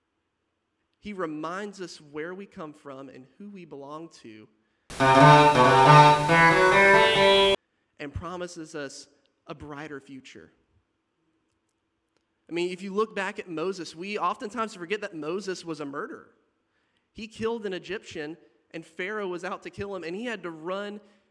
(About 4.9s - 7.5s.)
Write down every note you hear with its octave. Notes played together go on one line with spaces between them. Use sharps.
C3
C3
D3
B2
C3
D3
E3
F#3
G3
A3
G3